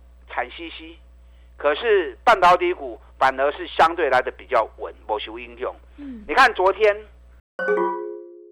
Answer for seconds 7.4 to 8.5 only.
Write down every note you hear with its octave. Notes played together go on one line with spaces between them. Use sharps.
C5
G#4
F4